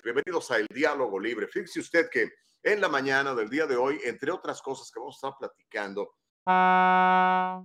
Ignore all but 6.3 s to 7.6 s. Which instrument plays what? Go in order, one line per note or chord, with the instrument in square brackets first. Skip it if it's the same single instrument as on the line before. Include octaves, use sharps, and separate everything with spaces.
[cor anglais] F#3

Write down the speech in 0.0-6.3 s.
Bienvenidos a El Diálogo Libre. Fíjese usted que en la mañana del día de hoy, entre otras cosas que vamos a estar platicando,